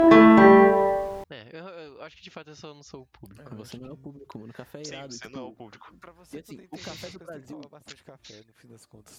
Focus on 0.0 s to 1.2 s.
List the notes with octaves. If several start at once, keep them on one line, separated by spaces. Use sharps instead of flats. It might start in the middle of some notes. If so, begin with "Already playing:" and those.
Already playing: E4
A3
G3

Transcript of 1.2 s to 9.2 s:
É, eu, eu acho que de fato eu só não sou o público. É, Você não é o público, mano. Café é Sim, irado. você tipo, não é o público. Pra você E assim, o café do Brasil- tomar bastante café, no fim das contas